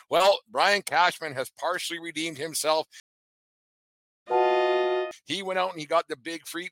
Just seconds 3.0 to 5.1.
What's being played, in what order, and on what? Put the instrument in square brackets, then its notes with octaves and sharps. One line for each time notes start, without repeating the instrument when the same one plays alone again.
[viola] F4 D#5 [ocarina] F#4 [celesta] B4 F#5 A5